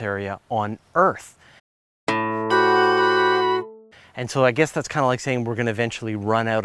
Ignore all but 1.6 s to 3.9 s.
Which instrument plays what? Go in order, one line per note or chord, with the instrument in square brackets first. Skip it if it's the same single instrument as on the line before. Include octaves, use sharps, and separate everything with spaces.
[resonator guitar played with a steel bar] A2
[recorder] F#4 [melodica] G4 C5 F#5 [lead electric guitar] B5